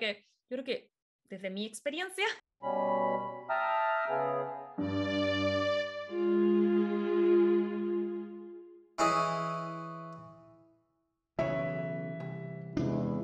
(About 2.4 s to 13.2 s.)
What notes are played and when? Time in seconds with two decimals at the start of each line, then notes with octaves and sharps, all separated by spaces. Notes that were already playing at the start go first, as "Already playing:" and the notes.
2.63 B2 G3 C#4 B5
3.50 E5 G5 A5 A#5 D#6 F6
4.09 C#3 B3 G#4
4.78 G2 D5
6.08 G#3 F4 G#4
8.99 E3 C#4 E4 G#4 D#5
11.39 B1 C#3 E3 C#5 E5
12.20 C2
12.77 E2 C3 G#3 D4 E4